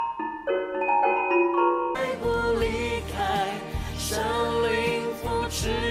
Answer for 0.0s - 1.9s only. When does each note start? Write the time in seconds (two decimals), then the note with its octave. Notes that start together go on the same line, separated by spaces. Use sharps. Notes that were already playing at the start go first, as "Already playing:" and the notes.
Already playing: A#5 C6
0.19 D#4
0.47 F#4 A#4 C#5
0.74 D#4
0.81 A5
0.88 G#5 A#5
1.03 F#4 A#4 C#5 G5 A5
1.16 A5 B5
1.30 F4 A5 B5
1.54 C#6
1.57 G#4 B4 A#5 C6